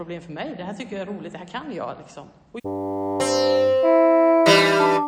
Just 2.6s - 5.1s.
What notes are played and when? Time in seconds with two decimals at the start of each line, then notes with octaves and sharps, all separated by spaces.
2.65 G2
3.20 C4
3.84 E4
4.46 E3 G3 D#4
4.79 D4